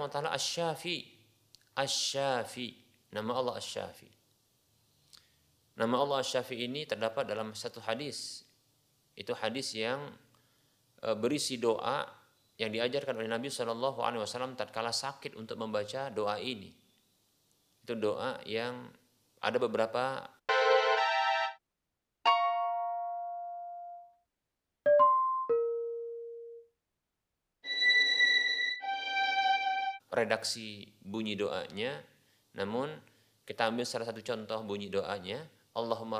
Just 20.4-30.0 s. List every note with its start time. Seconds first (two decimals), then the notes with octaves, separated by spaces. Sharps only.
20.49 A4 A#4 C5 E5 G5 F#6
20.96 E5 G5 A5 A#5
22.26 F5 A#5 C#6
24.86 D5
24.99 C6
25.49 A#4
27.69 B6
28.85 G5